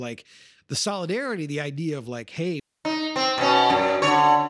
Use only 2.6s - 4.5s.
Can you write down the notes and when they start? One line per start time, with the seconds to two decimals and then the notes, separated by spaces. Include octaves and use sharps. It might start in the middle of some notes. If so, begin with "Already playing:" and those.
2.85 D#4
3.16 C4
3.38 B2 C#4
3.70 F#2
4.02 D3 C#5